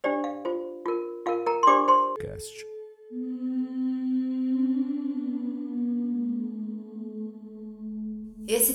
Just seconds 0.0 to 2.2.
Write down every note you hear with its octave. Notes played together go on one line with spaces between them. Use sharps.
D4 G4 C5 D5
F5
F4 C5
F4 A#4
F4 A#4 F5
A#4 A#5
C6
D4 G4 C5 D5 D6
C5 C6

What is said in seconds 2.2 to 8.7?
Cast. Esse